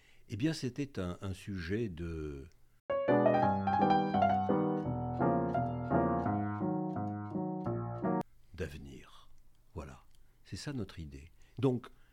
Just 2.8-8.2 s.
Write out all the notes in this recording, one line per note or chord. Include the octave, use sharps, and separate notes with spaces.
C#5
B2 G#3 B3 D4 D5
D#5
G5
G2 G#5
G5
G#5
D#3 G3 B3 G5
G5
G2 F#5
F5
F#5
D#3 G3 B3
E1
E2 C#3 F3 A#3
E1 F5
E2 C#3 F3 A#3
G#2
D#3 F#3
G#2
D#3 F#3
A#1
D#3 F#3 A#3